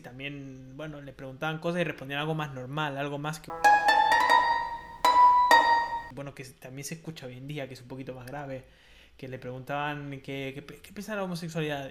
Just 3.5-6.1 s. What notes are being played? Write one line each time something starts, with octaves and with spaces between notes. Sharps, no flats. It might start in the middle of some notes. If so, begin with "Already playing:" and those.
Already playing: E3
G#5
A5
A#5
B5
A#5
B5
A#5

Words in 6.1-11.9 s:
bueno, que también se escucha hoy en día, que es un poquito más grave. Que le preguntaban qué, qué, piensa de la homosexualidad